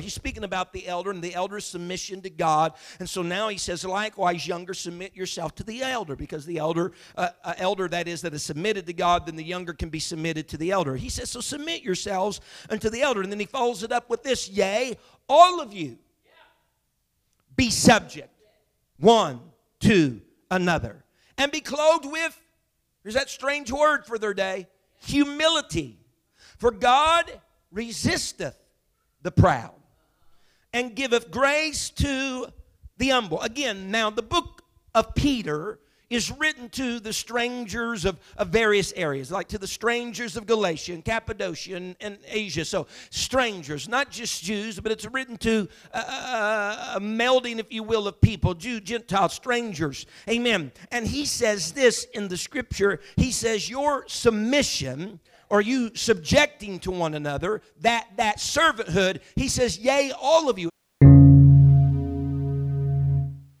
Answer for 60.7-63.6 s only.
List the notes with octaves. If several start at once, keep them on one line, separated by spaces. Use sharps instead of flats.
E2 C#3